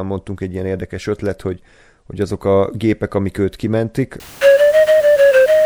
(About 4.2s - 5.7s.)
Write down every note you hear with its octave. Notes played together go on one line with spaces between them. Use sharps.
C#5
D5
D#5
D#5
D5
C#5
C5
D#5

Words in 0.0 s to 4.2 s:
mondtunk, egy ilyen érdekes ötlet, hogy, hogy azok a gépek, amik őt kimentik,